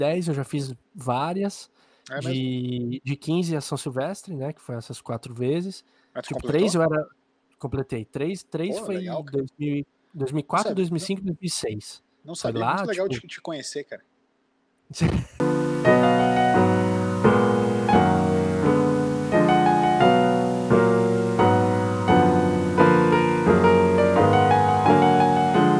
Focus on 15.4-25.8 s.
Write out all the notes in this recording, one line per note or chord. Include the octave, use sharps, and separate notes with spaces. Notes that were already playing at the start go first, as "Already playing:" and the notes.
Already playing: D3 F3 B3
B2 F#3 B3 D#5
F5
F#5
F#5
G#2 F#3 B3
A#2 G#3 B3
G#5
F#2 D#3 A#3 F#5
D3 G#3 B3
D3 F3 G#3 D#5
F#5
G#5
F#5
B2 F#3 B3 F5
A#2 F#3 A#3
G#2 F#3 B3 F#5
F#2 D3 F3 B3 F#5
D3 F3 A#3 B4
A#4
F#2 F3 A#3 G#4
A#4
D5
G#2 D#3 G#3 B3 F5
F#5
G#5
F#5
D3 F#3 A#3 G#5
F#5
G#5
F#5
D3 F3 G#3 F#5